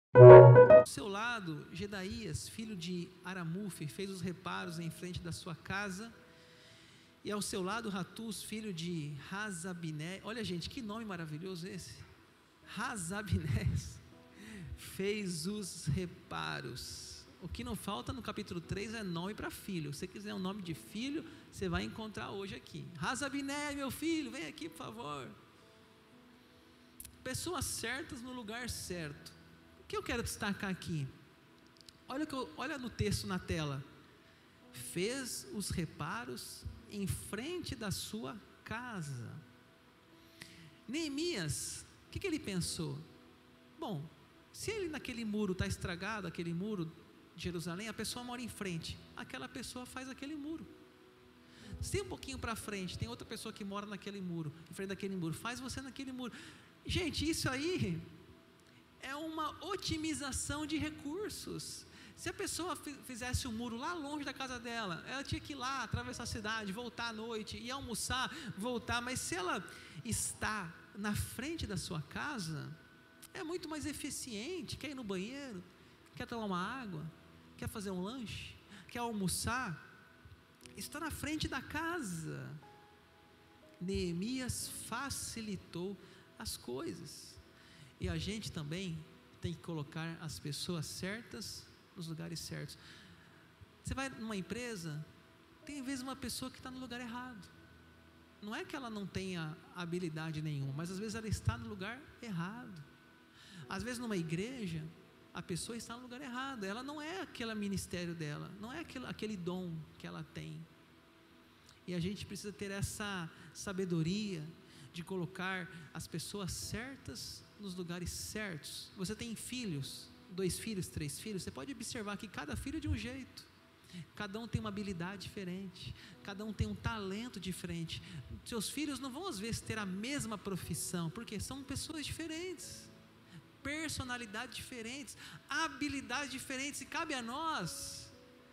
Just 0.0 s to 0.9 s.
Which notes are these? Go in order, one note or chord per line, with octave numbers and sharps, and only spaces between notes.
B2 B4
A#4 C#5
B4
D#5